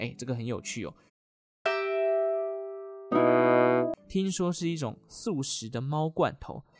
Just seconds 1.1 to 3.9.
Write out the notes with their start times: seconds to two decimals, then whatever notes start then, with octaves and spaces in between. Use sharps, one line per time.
1.66 G4 E5 A#5
3.12 B2 D#4 E4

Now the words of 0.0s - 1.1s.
哎，这个很有趣哦，